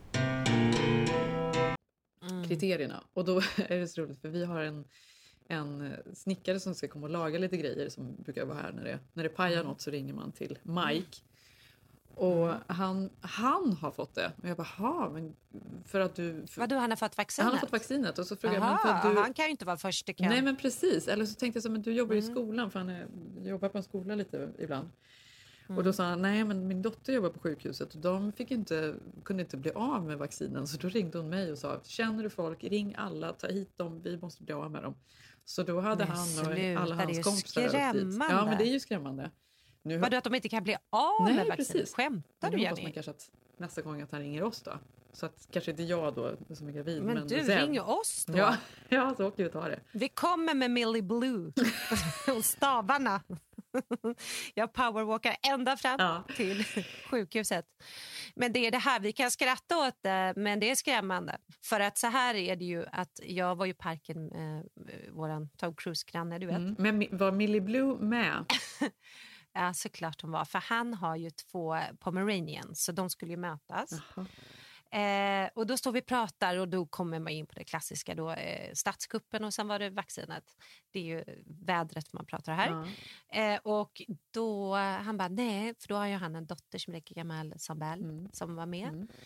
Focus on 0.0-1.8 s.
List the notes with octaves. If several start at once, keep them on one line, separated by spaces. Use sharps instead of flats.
C3
A#2 D3
E3
A#2 D3
C3 E3
C3 E3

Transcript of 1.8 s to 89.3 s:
Kriterierna. Och då är det så roligt för vi har en, en snickare som ska komma och laga lite grejer som brukar vara här när det, när det pajar något så ringer man till Mike. Och han, han har fått det. Och jag bara, "Ha, men för att du... För, Vadå, han har fått vaccinet? han har fått vaccinet och så frågade jag, men Aha, för du... han kan ju inte vara först i kön. Nej men precis, eller så tänkte jag så men du jobbar ju i skolan för han är, jobbar på en skola lite ibland. Och då sa han, nej men min dotter jobbar på sjukhuset och de fick inte, kunde inte bli av med vaccinen så då ringde hon mig och sa, känner du folk, ring alla, ta hit dem, vi måste bli av med dem. Så då hade Men han och sluta, alla hans kompisar åkt dit. Ja men det är ju skrämmande. Nu Vadå att de inte kan bli av Nej, med vaccinet? precis. Skämtar du hoppas man Jenny? kanske att nästa gång att han ringer oss då. Så att kanske inte jag då som är gravid. Men, Men, du, Zeb. ring oss då. Ja, ja, så åker vi och tar det. Vi kommer med Millie Blue och stavarna. Jag powerwalkar ända fram Ja. till sjukhuset. Men det är det här, vi kan skratta åt det, men det är skrämmande. För att så här är det ju att jag var ju i parken med våran Tom Cruise-granne, du vet. Mm. Men var Millie Blue med? Ja, såklart hon var. För han har ju två pomeranians, så de skulle ju mötas. Eh, och då står vi och pratar och då kommer man in på det klassiska då, eh, statskuppen och sen var det vaccinet. Det är ju vädret man pratar här. Eh, och då, han bara nej, för då har ju han en dotter som lika gammal som Bell som var med.